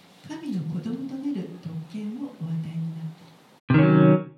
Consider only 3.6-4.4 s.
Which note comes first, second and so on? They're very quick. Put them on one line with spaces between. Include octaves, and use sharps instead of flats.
C3 D#3 C#4 F#3